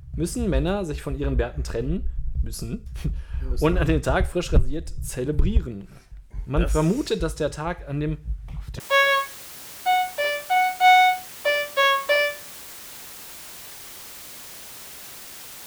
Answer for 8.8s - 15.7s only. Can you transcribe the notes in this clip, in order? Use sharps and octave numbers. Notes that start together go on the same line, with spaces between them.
C#5
F#5
D5
F#5
F#5
D5
C#5
D5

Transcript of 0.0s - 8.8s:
müssen Männer sich von ihren Bärten trennen müssen und an den Tag frisch rasiert zelebrieren. Man Das- vermutet, dass der Tag an dem